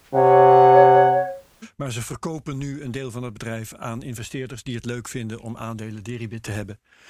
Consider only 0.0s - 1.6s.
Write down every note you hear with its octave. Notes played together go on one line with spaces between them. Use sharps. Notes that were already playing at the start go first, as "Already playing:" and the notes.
C3 C#5 F#5